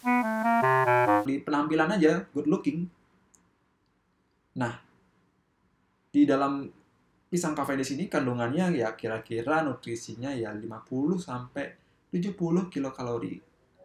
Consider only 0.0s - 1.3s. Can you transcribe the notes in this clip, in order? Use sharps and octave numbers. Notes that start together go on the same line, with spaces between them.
B3
A3
A#3
C3
B2
G#2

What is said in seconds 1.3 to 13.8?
di penampilan aja good looking. Nah di dalam pisang Cavendish ini kandungannya ya kira-kira nutrisinya ya 50 sampai 70 kilokalori.